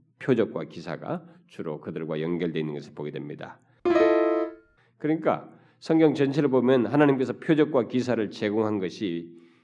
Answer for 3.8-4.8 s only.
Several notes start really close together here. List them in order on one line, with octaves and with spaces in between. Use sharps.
F4 E4 D#5 A4